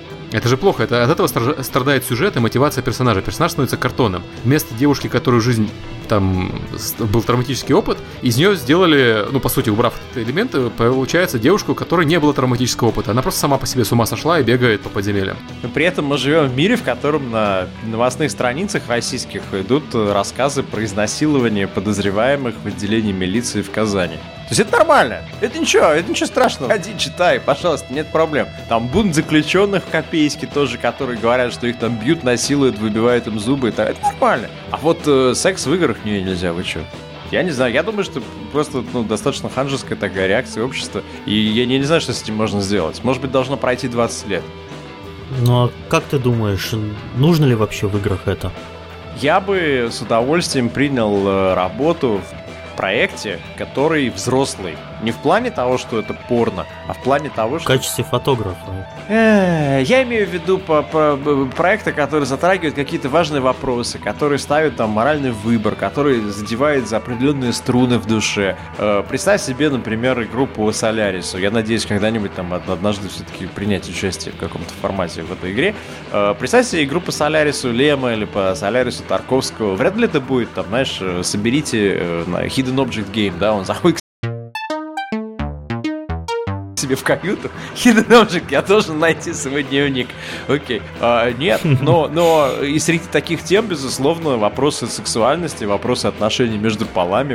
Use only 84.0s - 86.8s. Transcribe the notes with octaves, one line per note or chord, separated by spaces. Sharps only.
A#2
A5
D#4
G5
A3
D2
A#2
D#4
E2
A#4
G2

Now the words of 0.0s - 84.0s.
Это же плохо, это от этого страдает сюжет и мотивация персонажа. Персонаж становится картоном. Вместо девушки, которую жизнь там был травматический опыт, из нее сделали, ну, по сути, убрав этот элемент, получается девушку, у которой не было травматического опыта. Она просто сама по себе с ума сошла и бегает по подземельям. При этом мы живем в мире, в котором на новостных страницах российских идут рассказы про изнасилование подозреваемых в отделении милиции в Казани. Есть это нормально. Это ничего, это ничего страшного. Ходи, читай, пожалуйста, нет проблем. Там бунт заключенных в Копейске тоже, которые говорят, что их там бьют, насилуют, выбивают им зубы. Это, это нормально. А вот э, секс в играх не, нельзя, вы что? Я не знаю, я думаю, что просто ну, достаточно ханжеская такая реакция общества. И я не, не знаю, что с этим можно сделать. Может быть, должно пройти 20 лет. Ну а как ты думаешь, нужно ли вообще в играх это? Я бы с удовольствием принял э, работу в проекте, который взрослый. Не в плане того, что это порно, а в плане того, что... В качестве фотографа. Э, я имею в виду по, по, проекты, которые затрагивают какие-то важные вопросы, которые ставят там моральный выбор, который задевает за определенные струны в душе. Э, представь себе, например, группу Солярису. Я надеюсь, когда-нибудь там однажды все-таки принять участие в каком-то формате в этой игре. Э, представь себе группу Солярису Лема или по Солярису Тарковского. Вряд ли это будет, там, знаешь, соберите на Hidden Object Game, да, он заходит к